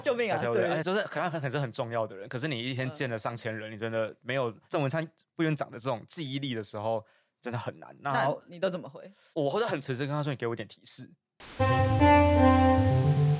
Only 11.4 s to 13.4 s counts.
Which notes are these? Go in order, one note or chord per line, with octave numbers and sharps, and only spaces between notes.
G2 C4
B2
G2
G#2
F2 D4
C4
G2
C3
D3
D3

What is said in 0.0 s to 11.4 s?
救命啊！猜猜我是，哎，对，就是可能可能是很重要的人，可是你一天嗯见了上千人，你真的没有郑文灿副院长的这种记忆力的时候，真的很难。然那你都怎么回？我会很迟迟跟他说：“你给我一点提示。”